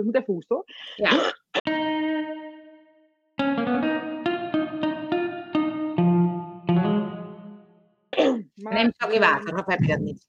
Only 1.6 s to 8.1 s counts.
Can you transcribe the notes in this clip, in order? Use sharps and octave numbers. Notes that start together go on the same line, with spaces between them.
D#4
C#4
A#3
B3
C#4
D#4
F4
D#4
D#4
F4
D#4
F3
F3
F#3
G#3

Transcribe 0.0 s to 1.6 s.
Ik moet even hoesten hoor. Ja,